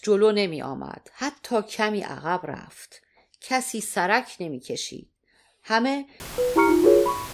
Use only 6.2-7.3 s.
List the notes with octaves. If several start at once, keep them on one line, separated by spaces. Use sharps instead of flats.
B4
E4 G4 A#5 C#6 F6 C#7
D#4 F4
F4 F#4 G#4 A#4 C#5
B5 C#6